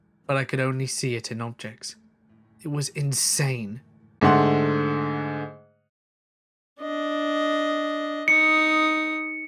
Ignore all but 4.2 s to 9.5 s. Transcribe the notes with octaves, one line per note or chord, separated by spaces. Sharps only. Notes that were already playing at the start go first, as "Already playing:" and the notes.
G#2 D3 A3 F#5 C6
D4 D#5
D#4 D#6 C#7